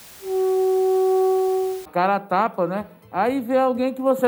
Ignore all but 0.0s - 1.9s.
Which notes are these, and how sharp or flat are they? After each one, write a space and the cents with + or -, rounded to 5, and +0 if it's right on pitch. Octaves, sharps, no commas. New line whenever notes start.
F#4 +30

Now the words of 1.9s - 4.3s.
cara a tapa, né? Aí vê alguém que você